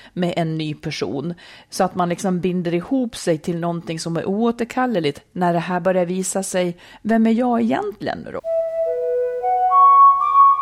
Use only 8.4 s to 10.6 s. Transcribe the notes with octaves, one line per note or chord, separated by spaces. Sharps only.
E5
E5
B4
F#5
C#6
D6
C#6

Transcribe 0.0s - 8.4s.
med en ny person. Så att man liksom binder ihop sig till någonting som är oåterkalleligt när det här börjar visa sig, vem är jag egentligen då?